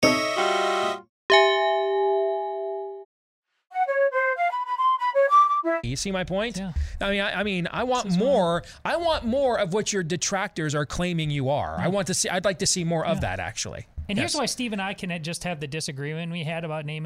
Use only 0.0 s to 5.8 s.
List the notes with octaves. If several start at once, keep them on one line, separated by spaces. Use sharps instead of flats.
C3 D#4 A4 C#5 D#5 E5
G3 F4 F#4
G4 E5 G#5
F#5
C#5
C5
F5
B5
B5
C6
B5
C#5
D6
D6
E4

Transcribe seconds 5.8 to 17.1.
You see my point? Yeah. I mean, I, I mean, I want more. I want more of what your detractors are claiming you are. I want to see. I'd like to see more of that actually. And here's why Steve and I can just have the disagreement we had about name,